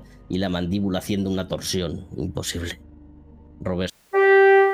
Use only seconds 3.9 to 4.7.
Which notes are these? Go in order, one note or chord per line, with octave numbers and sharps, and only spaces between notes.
G4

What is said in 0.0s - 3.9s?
y la mandíbula haciendo una torsión imposible. Robert